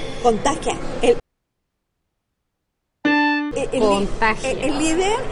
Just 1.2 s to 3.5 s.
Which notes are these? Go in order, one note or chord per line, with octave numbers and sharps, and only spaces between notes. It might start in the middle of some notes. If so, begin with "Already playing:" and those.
D4 A5